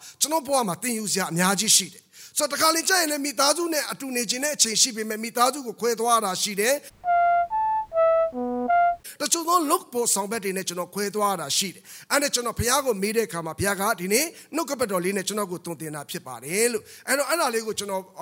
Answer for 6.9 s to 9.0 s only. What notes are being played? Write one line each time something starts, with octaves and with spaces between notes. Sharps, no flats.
F5
A5
E5
B3
F5